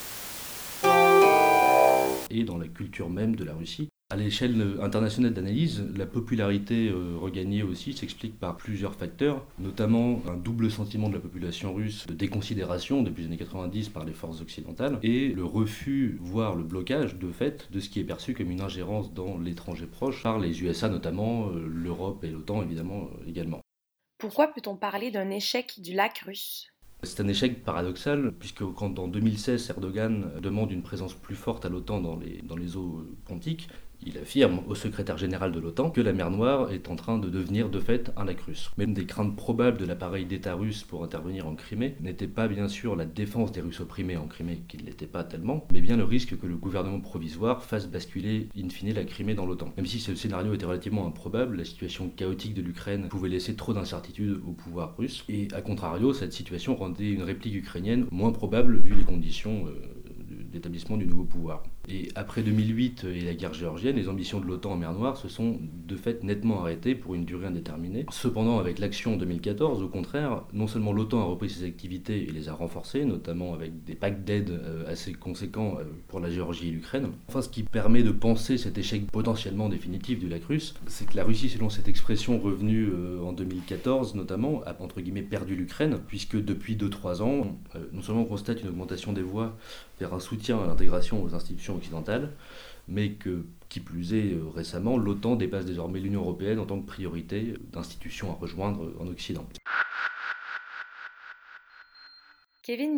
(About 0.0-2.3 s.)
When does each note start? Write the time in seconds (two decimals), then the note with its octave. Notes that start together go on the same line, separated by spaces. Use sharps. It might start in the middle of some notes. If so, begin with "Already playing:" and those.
0.84 F3 G4 G5
1.21 A2 D#3 B3
1.60 C2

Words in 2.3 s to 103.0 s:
et dans la culture même de la Russie. À l'échelle internationale d'analyse, la popularité euh, regagnée aussi s'explique par plusieurs facteurs, notamment un double sentiment de la population russe de déconsidération depuis les années 90 par les forces occidentales et le refus, voire le blocage de fait de ce qui est perçu comme une ingérence dans l'étranger proche par les USA notamment, euh, l'Europe et l'OTAN évidemment euh, également. Pourquoi peut-on parler d'un échec du lac russe? C'est un échec paradoxal, puisque quand en 2016 Erdogan demande une présence plus forte à l'OTAN dans les, dans les eaux pontiques, il affirme au secrétaire général de l'OTAN que la mer Noire est en train de devenir de fait un lac russe. Même des craintes probables de l'appareil d'État russe pour intervenir en Crimée n'étaient pas bien sûr la défense des Russes opprimés en Crimée, qui ne l'était pas tellement, mais bien le risque que le gouvernement provisoire fasse basculer in fine la Crimée dans l'OTAN. Même si ce scénario était relativement improbable, la situation chaotique de l'Ukraine pouvait laisser trop d'incertitudes au pouvoir russe, et à contrario, cette situation rendait une réplique ukrainienne moins probable vu les conditions euh, d'établissement du nouveau pouvoir. Et après 2008 et la guerre géorgienne, les ambitions de l'OTAN en mer Noire se sont de fait nettement arrêtées pour une durée indéterminée. Cependant, avec l'action en 2014, au contraire, non seulement l'OTAN a repris ses activités et les a renforcées, notamment avec des packs d'aide euh, assez conséquents euh, pour la Géorgie et l'Ukraine. Enfin, ce qui permet de penser cet échec potentiellement définitif du lac russe, c'est que la Russie, selon cette expression revenue euh, en 2014 notamment, a entre guillemets perdu l'Ukraine, puisque depuis 2-3 ans, non seulement on constate une augmentation des voix vers un soutien à l'intégration aux institutions mais que, qui plus est, euh, récemment, l'OTAN dépasse désormais l'Union européenne en tant que priorité d'institution à rejoindre en Occident. Kevin